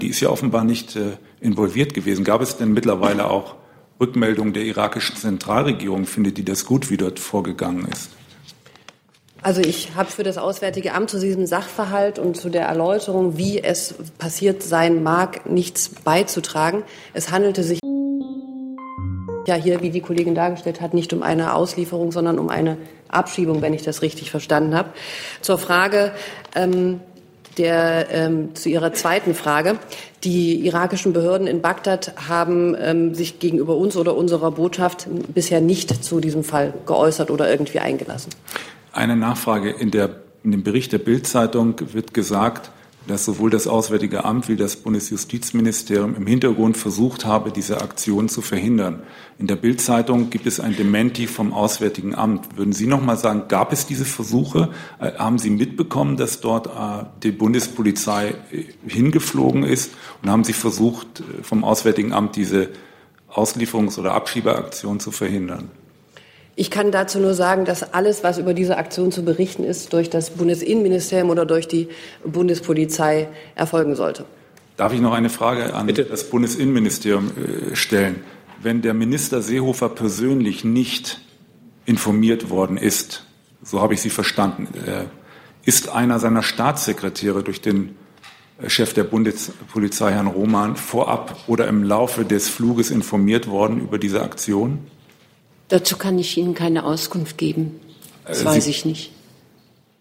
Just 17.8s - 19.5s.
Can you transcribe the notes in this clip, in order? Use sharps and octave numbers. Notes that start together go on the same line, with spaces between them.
C#4
C4
C6
F#2
A#4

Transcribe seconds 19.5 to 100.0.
ja hier, wie die Kollegin dargestellt hat, nicht um eine Auslieferung, sondern um eine Abschiebung, wenn ich das richtig verstanden habe. Zur Frage ähm, der, ähm, zu Ihrer zweiten Frage. Die irakischen Behörden in Bagdad haben ähm, sich gegenüber uns oder unserer Botschaft bisher nicht zu diesem Fall geäußert oder irgendwie eingelassen. Eine Nachfrage in der in dem Bericht der Bildzeitung wird gesagt, dass sowohl das Auswärtige Amt wie das Bundesjustizministerium im Hintergrund versucht habe, diese Aktion zu verhindern. In der Bildzeitung gibt es ein Dementi vom Auswärtigen Amt. Würden Sie noch mal sagen, gab es diese Versuche? Äh, haben Sie mitbekommen, dass dort äh, die Bundespolizei äh, hingeflogen ist? Und haben Sie versucht, vom Auswärtigen Amt diese Auslieferungs- oder Abschiebeaktion zu verhindern? Ich kann dazu nur sagen, dass alles, was über diese Aktion zu berichten ist, durch das Bundesinnenministerium oder durch die Bundespolizei erfolgen sollte. Darf ich noch eine Frage an Bitte? das Bundesinnenministerium äh, stellen? Wenn der Minister Seehofer persönlich nicht informiert worden ist, so habe ich Sie verstanden, äh, ist einer seiner Staatssekretäre durch den äh, Chef der Bundespolizei, Herrn Roman, vorab oder im Laufe des Fluges informiert worden über diese Aktion? Dazu kann ich Ihnen keine Auskunft geben. Das Sie, weiß ich nicht.